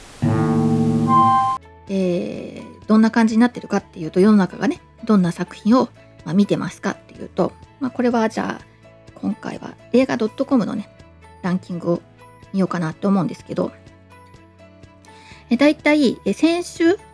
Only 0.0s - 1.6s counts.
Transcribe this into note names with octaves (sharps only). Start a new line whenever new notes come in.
D#2 A2
G5 C6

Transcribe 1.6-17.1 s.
えー、どんな感じになってるかっていうと世の中がねどんな作品を、まあ、見てますかっていうと、まあ、これはじゃあ 今回は映画 .com のね ランキングを見ようかなと思うんですけど、えだいたい先週